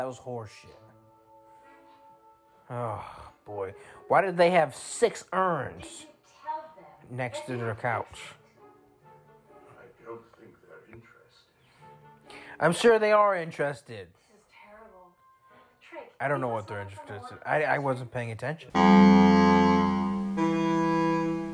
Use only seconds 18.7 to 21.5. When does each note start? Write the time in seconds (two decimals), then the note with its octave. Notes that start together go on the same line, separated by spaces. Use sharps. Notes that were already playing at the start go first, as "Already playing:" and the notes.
18.75 F2 G3
20.37 E3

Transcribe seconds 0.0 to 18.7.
was horseshit. Oh, boy. Why did they have six urns next to their couch? I don't think they're interested. I'm sure they are interested. This is terrible. Trick. I don't know what they're interested in. I, I wasn't paying attention,